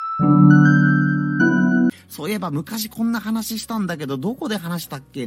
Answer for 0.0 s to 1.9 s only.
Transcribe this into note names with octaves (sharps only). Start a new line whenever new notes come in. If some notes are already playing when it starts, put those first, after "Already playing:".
Already playing: E6
D3 F#3 B3 D4
F#6
G6
F#3 B3 E4 F#6